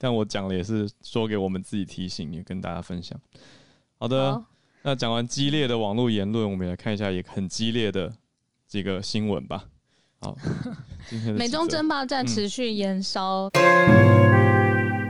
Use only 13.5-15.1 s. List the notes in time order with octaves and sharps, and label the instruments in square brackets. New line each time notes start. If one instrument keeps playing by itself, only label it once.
[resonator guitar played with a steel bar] F3 C5 [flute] C#5
[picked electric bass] G#2 B2 E3 [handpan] G#3 B3 D#4 [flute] C#5
[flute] G4